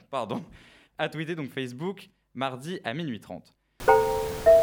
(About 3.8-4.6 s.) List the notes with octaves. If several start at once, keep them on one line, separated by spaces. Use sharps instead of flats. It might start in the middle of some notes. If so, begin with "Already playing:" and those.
A4 C5 G5 A#5
A#4 E5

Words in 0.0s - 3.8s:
Pardon. A tweeté donc Facebook mardi à minuit 30.